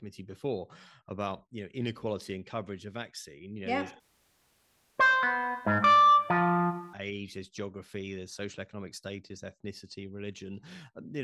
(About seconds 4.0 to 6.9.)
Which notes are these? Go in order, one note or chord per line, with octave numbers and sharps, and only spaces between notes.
C5
B3
G#2
D5
F3